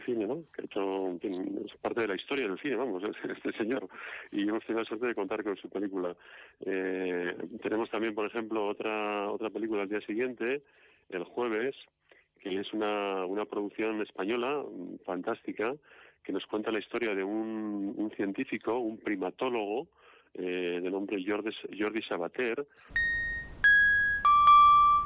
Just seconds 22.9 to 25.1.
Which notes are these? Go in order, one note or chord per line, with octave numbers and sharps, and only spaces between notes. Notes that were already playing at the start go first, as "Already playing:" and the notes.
A#6
G#6
D6
D6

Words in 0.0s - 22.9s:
cine, ¿no? Que ha hecho es parte de la historia del cine, vamos, este señor. Y hemos tenido la suerte de contar con su película. Eh, tenemos también, por ejemplo, otra otra película al día siguiente, el jueves, que es una, una producción española mm, fantástica, que nos cuenta la historia de un, un científico, un primatólogo, eh, de nombre Jordi, Jordi Sabater.